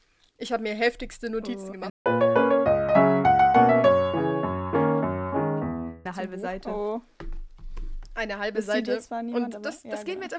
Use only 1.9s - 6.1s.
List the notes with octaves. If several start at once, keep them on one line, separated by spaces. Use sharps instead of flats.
A#2 B4
C#5
A#3 C#4 B4
C#5
C#2 D#5
D#5
C#3 F#3 C#4 E5
C#2 F#5
F#5
B2 A#3 C#4 F#5
E5
F#2 C#5
C#3 E3
F#2
D#3 A#3 C#4
F#2
D#3 G#3 C#4
E2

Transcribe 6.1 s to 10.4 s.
eine halbe. Seite. Oh. Eine halbe Das Seite. niemand, Und das, ja, das gehen wir genau.